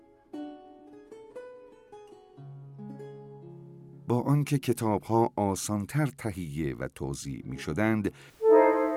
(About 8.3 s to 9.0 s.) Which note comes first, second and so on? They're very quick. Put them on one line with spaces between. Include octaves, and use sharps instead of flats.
A4 E4 D#4 C5